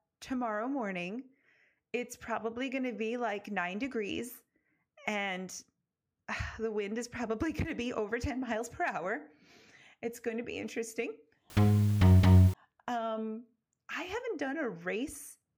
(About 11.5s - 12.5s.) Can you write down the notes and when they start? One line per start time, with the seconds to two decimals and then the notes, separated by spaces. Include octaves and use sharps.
11.57 G#2
12.01 F#2
12.23 F#2